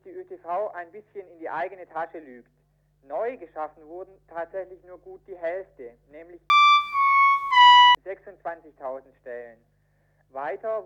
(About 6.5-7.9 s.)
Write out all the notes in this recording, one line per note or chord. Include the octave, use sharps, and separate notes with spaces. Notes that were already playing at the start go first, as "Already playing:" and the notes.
Already playing: D6
C#6
B5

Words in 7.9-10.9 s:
26.000 Stellen. Weiter